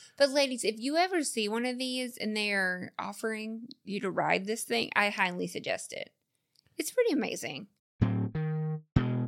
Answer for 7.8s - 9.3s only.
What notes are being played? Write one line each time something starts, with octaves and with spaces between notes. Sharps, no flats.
A2 F#3 C4
D#3
B2 G#3